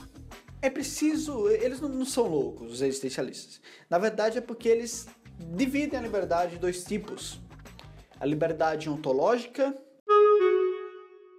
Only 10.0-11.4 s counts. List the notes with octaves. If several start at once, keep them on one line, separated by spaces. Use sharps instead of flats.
G#4
F#4